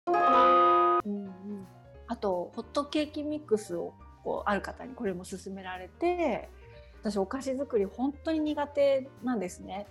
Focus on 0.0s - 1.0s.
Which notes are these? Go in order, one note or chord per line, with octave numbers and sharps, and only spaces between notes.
F4
G#4
D#5
C4
B4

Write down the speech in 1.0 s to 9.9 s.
うんうん。あとホットケーキミックスをこうある方にこれも勧められて私お菓子作り本当に苦手なんですね。